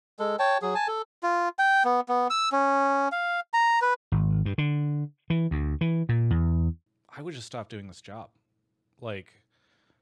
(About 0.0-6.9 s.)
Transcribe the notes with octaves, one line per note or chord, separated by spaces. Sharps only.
G#3 A4
C#5 G5 A5
F#3 G#4
G#5 A5
A4
F4
G5
B3
B3
E6
C#4
F5
A#5
B4
G#1
G2
D3
E3
D2
E3
A#2
E2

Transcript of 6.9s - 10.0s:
I would just stop doing this job. Like,